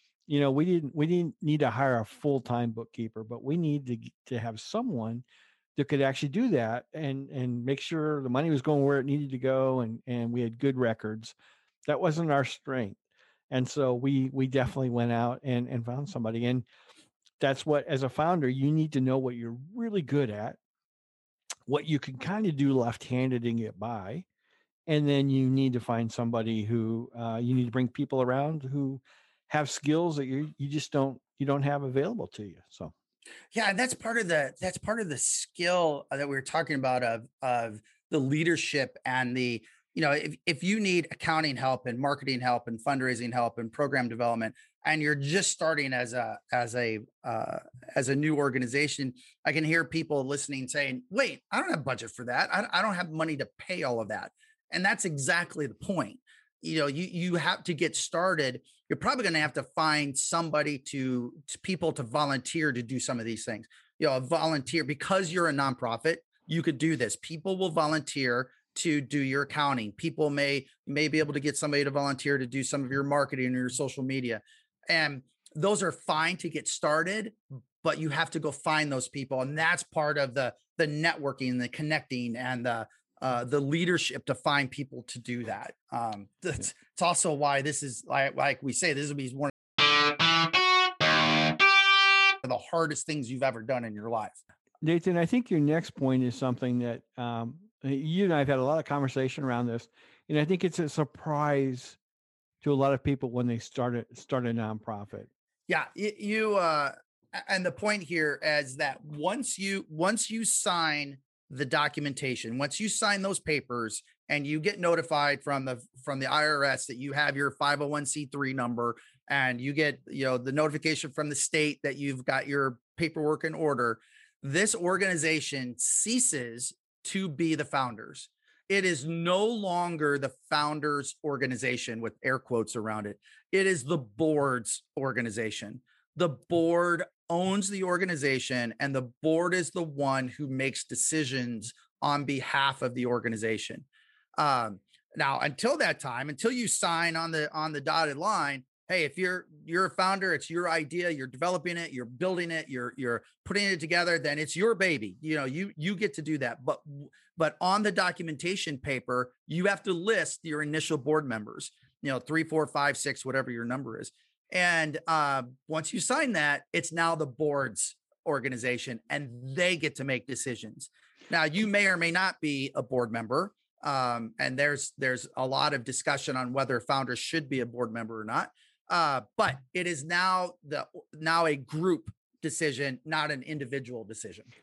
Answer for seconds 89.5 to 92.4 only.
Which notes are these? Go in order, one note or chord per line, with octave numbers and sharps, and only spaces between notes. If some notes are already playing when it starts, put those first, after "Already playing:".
D3
E3
F#4
D#2
G4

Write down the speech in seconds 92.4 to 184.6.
of the hardest things you've ever done in your life. Nathan, I think your next point is something that um, you and I have had a lot of conversation around this, and I think it's a surprise to a lot of people when they start start a nonprofit. Yeah, you uh, and the point here is that once you once you sign the documentation, once you sign those papers and you get notified from the from the IRS that you have your 501c3 number and you get you know the notification from the state that you've got your paperwork in order, this organization ceases to be the founders. It is no longer the founders organization with air quotes around it. It is the board's organization. The board owns the organization and the board is the one who makes decisions on behalf of the organization. Um, now, until that time, until you sign on the on the dotted line, hey, if you're you're a founder, it's your idea, you're developing it, you're building it, you're you're putting it together, then it's your baby. You know, you you get to do that. But but on the documentation paper, you have to list your initial board members, you know, three, four, five, six, whatever your number is. And uh, once you sign that, it's now the board's organization and they get to make decisions. Now, you may or may not be a board member. Um, and there's there's a lot of discussion on whether founders should be a board member or not. Uh, but it is now the now a group decision, not an individual decision.